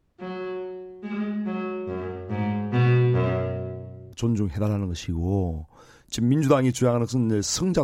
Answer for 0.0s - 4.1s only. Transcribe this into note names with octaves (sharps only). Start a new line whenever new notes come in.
F#3
G#3
F#3
F#2
G#2
B2
F#2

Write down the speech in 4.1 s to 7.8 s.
존중해달라는 것이고 지금 민주당이 주장하는 것은 성자